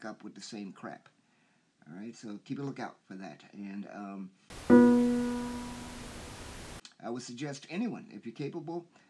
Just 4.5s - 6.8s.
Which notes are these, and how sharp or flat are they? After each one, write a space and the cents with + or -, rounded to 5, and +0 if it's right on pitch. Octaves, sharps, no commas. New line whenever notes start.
B3 -30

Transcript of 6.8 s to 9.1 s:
I would suggest anyone, if you're capable,